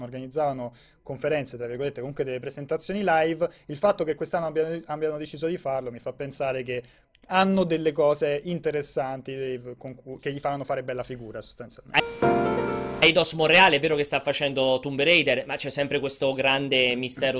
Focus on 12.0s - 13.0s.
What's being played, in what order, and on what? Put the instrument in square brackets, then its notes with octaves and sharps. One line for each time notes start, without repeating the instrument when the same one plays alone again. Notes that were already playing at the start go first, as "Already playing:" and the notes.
Already playing: [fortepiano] A#4
[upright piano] D2 C3 G3 A#3 F4 [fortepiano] A#4
[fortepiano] A4
A#4
A4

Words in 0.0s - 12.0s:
organizzavano conferenze, tra virgolette, comunque delle presentazioni live, il fatto che quest'anno abbiano, abbiano deciso di farlo mi fa pensare che hanno delle cose interessanti cui, che gli faranno fare bella figura sostanzialmente.